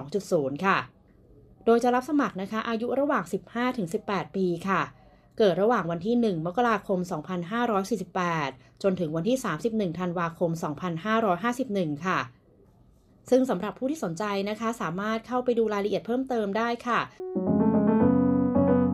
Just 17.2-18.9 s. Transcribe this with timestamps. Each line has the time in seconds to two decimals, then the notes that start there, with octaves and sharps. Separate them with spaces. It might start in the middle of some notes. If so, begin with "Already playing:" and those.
Already playing: F#4
17.35 F#3
17.46 F2 C#3 G#3
17.60 A3
17.74 G#3
17.87 A3
18.00 F#2 C#3 B3
18.55 F#2 C#3 C#4
18.68 B3